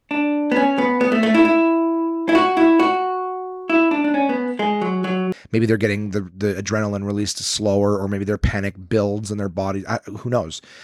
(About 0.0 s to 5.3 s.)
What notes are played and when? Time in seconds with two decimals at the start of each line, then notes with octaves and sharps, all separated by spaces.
0.11 D4
0.52 B3
0.56 C#4
0.78 B3
1.01 B3
1.12 A3
1.23 A3
1.34 E4
1.45 E4
2.29 E4
2.35 F#4
2.57 E4
2.79 F#4
3.70 E4
3.91 D4
4.04 D4
4.14 C#4
4.29 B3
4.59 G#3
4.81 F#3
5.04 F#3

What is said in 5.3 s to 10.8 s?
maybe they're getting the, the adrenaline released slower or maybe their panic builds in their body I, who knows